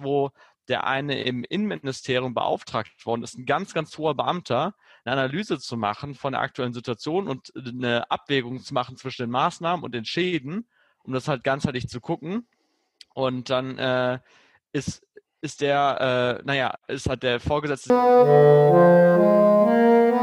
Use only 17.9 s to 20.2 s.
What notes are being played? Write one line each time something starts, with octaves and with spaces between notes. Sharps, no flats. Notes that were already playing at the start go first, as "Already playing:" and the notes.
Already playing: B3
D3
F3
G#3
A#3
B3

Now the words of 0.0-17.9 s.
wo der eine im Innenministerium beauftragt worden ist, ein ganz, ganz hoher Beamter, eine Analyse zu machen von der aktuellen Situation und eine Abwägung zu machen zwischen den Maßnahmen und den Schäden, um das halt ganzheitlich zu gucken. Und dann äh, ist ist der, äh, naja, ist hat der Vorgesetzte